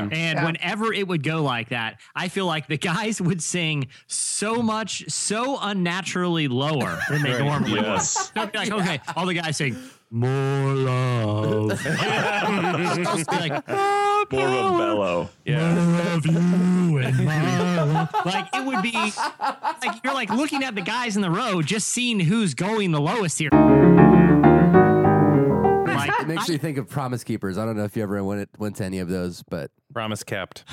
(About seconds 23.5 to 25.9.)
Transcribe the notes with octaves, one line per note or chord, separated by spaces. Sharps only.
D2 D#4
C#3
F3
D2
F3
D3
D#2 F4
F3
G#1 F#4
G#1
G#1 G4
D3
C#3
E1
G4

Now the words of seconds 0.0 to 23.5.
And Yeah. whenever it would go like that, I feel like the guys would sing so much, so unnaturally lower than they normally would. Yes. It'd be like, okay, all the guys sing more love. Supposed like, ah, more More of a power, bellow. more of you and my. Like it would be like you're like looking at the guys in the row, just seeing who's going the lowest here.